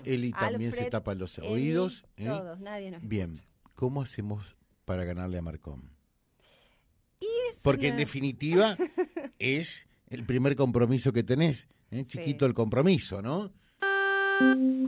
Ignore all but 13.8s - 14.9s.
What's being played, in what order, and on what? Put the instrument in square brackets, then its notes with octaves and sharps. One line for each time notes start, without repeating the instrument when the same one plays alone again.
[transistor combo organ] G4
[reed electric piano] C4